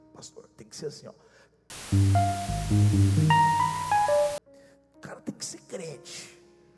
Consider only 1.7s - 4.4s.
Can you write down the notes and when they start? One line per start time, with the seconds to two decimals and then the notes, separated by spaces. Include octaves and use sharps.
1.92 G2
2.15 F5
2.49 G#1
2.71 G#2
2.94 G2
3.17 D#3
3.30 A#5
3.60 B5
3.91 G#5
4.08 D5